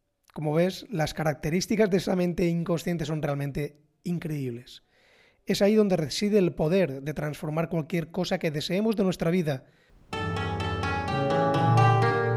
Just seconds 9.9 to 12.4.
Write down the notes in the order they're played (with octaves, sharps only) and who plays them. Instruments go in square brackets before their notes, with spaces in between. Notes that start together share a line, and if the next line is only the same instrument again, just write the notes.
[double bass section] E2 G2 [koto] A4
[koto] C#4
A4
C#4
[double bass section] A2 C#3 [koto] G4
[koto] E3
[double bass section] A#2 D3 [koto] E3
[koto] G4
[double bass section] A#2 D3 [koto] A#3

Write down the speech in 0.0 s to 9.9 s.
Como ves, las características de esa mente inconsciente son realmente increíbles. Es ahí donde reside el poder de transformar cualquier cosa que deseemos de nuestra vida